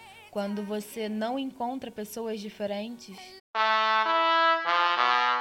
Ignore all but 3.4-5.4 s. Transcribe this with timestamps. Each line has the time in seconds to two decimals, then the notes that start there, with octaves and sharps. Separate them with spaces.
3.55 A3
4.06 E4
4.66 F3
4.97 B2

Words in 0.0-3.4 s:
Quando você não encontra pessoas diferentes,